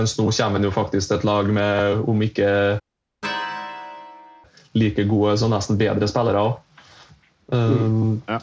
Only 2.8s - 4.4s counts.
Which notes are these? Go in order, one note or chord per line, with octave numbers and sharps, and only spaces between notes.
D#4 E4 C5 D5 E5 F#5